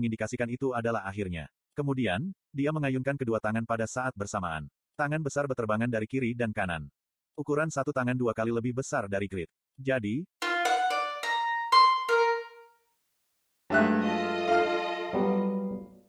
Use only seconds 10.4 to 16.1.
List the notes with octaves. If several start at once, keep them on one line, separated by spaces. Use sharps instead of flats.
F4
F#5
D5
A#5
C6
A#4
G2 F#3 G#3 A3 E5 F#6
F4 A4 D#5
F5 F6
F#3 G3 B3